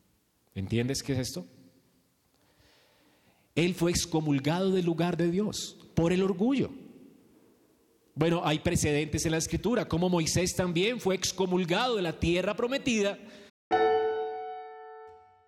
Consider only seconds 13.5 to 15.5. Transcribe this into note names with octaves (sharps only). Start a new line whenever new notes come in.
A4 F#5